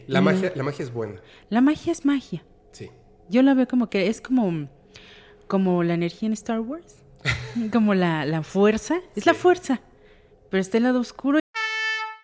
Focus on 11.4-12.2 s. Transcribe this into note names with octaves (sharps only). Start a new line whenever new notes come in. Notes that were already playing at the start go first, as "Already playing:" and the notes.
A4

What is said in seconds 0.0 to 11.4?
La, no- magia, la magia es buena. La magia es magia. Sí. Yo la veo como que es como, como la energía en Star Wars. como la, la fuerza. Es la fuerza. Pero está el lado oscuro